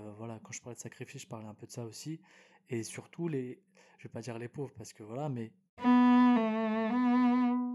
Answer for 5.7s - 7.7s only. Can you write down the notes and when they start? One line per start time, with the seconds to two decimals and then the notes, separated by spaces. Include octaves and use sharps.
5.80 B3
6.36 A3
6.90 B3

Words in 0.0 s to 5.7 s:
voilà, quand je parlais de sacrifice, je parlais un peu de ça aussi. Et surtout, les, je vais pas dire les pauvres parce que voilà, mais